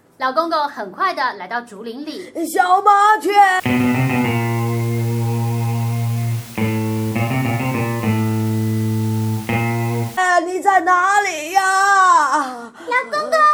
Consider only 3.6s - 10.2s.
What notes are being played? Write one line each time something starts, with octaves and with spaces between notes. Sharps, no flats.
B2
B2
C3
B2
A#2
A2
A#2
C3
A#2
C3
A#2
A2
A#2